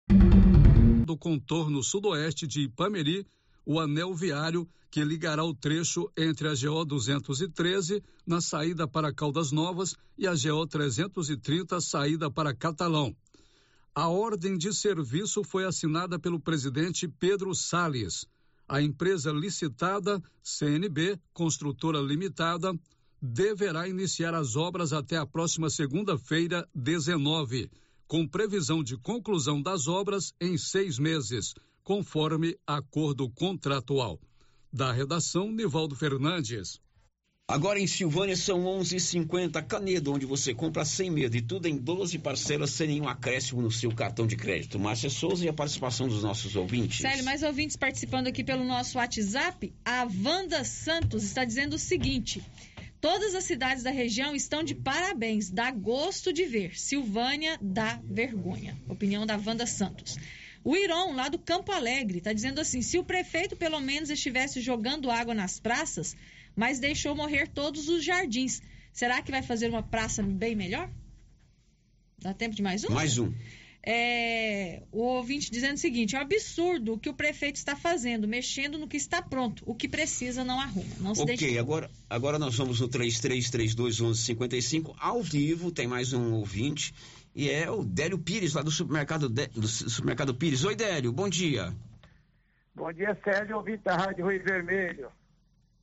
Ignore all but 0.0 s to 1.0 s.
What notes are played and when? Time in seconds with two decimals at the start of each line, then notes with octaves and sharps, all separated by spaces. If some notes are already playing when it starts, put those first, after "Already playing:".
0.10 G3
0.20 F3
0.32 G3
0.43 F3
0.54 D3
0.65 C3
0.76 A#2